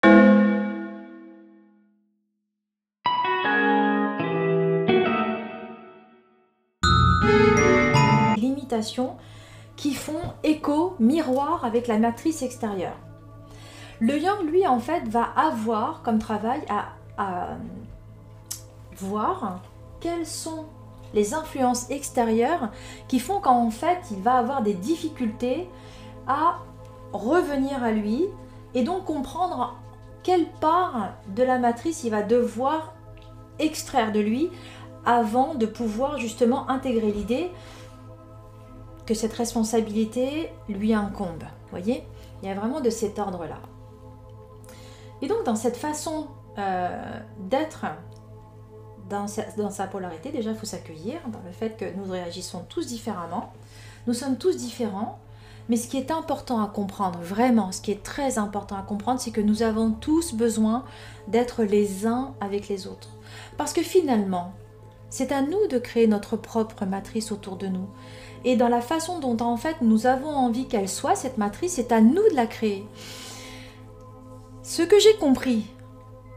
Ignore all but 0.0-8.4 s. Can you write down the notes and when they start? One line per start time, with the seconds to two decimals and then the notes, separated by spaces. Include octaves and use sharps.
0.03 G#3 B3 E4 B4 C5
3.06 B5
3.25 F#4
3.44 G#3 C#4 A#4 G#5 F#6
4.20 E3 G4
4.88 A#3 F#4
5.04 A3 D#4 E5 F#5
6.83 B1 F2 D#6 E6 F#6
7.21 A1 A3 B3 G#4 A4
7.57 D1 D3 B3 D4 F#4 C7
7.94 A#2 C#3 G#3 A3 A5 B5 D#7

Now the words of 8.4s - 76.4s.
limitations qui font écho, miroir avec la matrice extérieure. Le yang, lui, en fait, va avoir comme travail à, à voir quelles sont les influences extérieures qui font qu'en fait, il va avoir des difficultés à revenir à lui et donc comprendre quelle part de la matrice il va devoir extraire de lui avant de pouvoir justement intégrer l'idée que cette responsabilité lui incombe. Voyez? Il y a vraiment de cet ordre-là. Et donc dans cette façon euh, d'être dans sa, polarité, déjà il faut s'accueillir dans le fait que nous réagissons tous différemment. Nous sommes tous différents. Mais ce qui est important à comprendre, vraiment, ce qui est très important à comprendre, c'est que nous avons tous besoin d'être les uns avec les autres. Parce que finalement, c'est à nous de créer notre propre matrice autour de nous. Et dans la façon dont en fait nous avons envie qu'elle soit, cette matrice, c'est à nous de la créer. Ce que j'ai compris